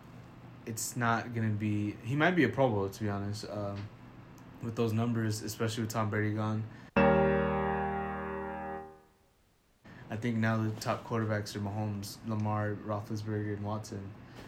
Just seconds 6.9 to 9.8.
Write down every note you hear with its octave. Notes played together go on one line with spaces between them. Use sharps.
D#2 G3 A#4 C#5 E7